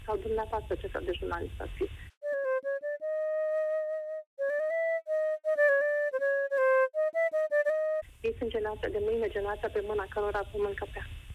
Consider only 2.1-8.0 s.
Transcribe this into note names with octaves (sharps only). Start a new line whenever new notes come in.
D5
C#5
C5
C#5
D5
D#5
C#5
D5
D#5
E5
D#5
D#5
D5
C#5
D5
C5
C#5
C#5
C5
D#5
E5
D#5
D5
D5
D#5